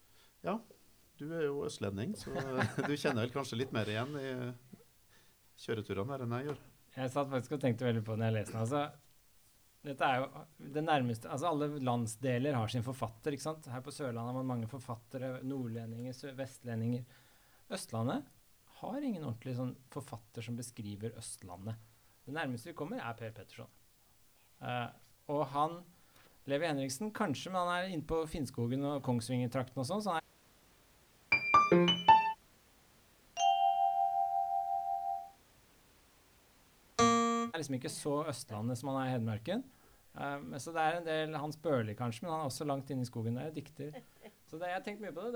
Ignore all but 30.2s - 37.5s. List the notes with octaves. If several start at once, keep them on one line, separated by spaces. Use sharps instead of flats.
D7
D6
F3
F#7
A5
F5 G5
A#3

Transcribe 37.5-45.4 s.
er liksom ikke så Østlandet som han er i Hedmarken. Um, så det er en del Hans Børli, kanskje, men han er også langt inne i skogen der. og Dikter. Så det, jeg har tenkt mye på det.